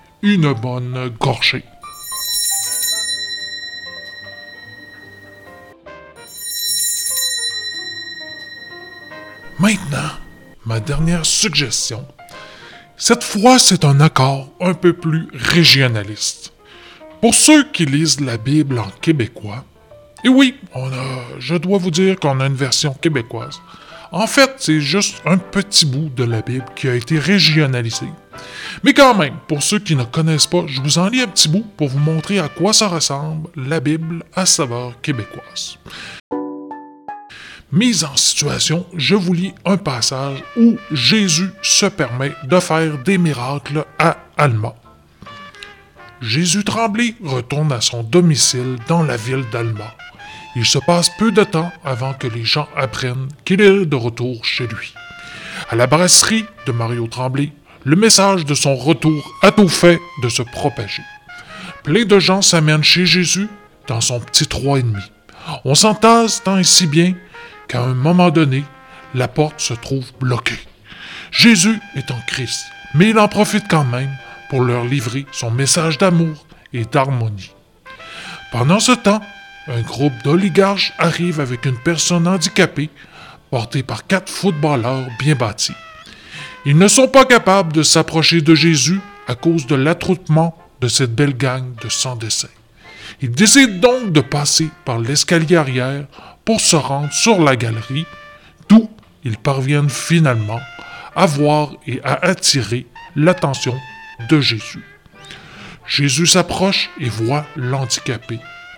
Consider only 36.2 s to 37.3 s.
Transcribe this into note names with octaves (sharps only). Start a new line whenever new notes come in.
D4 F#4 B4 A5
A5
G#5